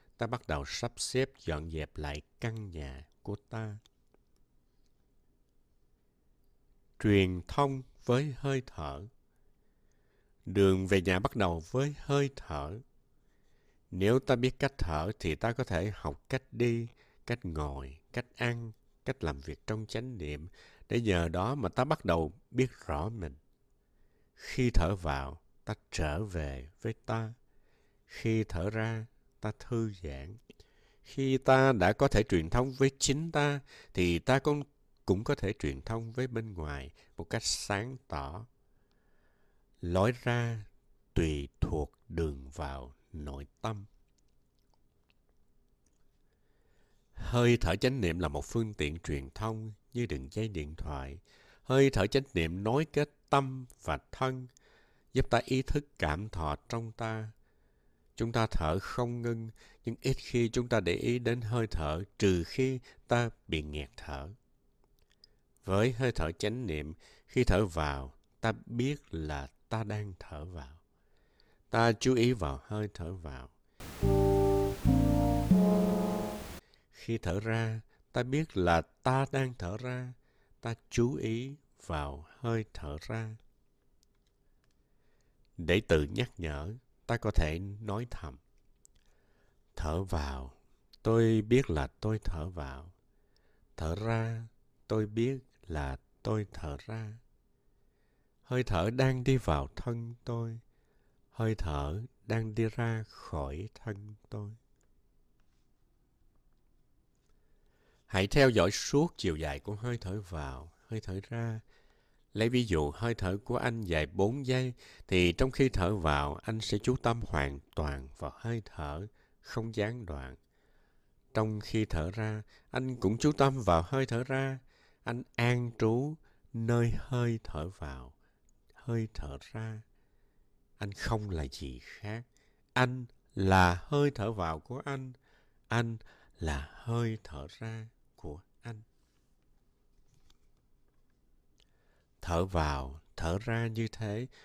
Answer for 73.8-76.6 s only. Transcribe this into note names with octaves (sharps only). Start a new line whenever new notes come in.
A1 D4 G4
A1 A#3 C4 D4
A2 F3 F#3 G#3